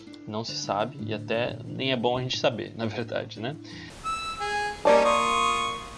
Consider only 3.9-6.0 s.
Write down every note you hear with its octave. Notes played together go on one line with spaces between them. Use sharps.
E6
G#4
G3 A#3 C#4 D#4 D5 A5
F4 C#6 D#6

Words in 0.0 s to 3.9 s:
não se sabe e até nem é bom a gente saber, na verdade, né?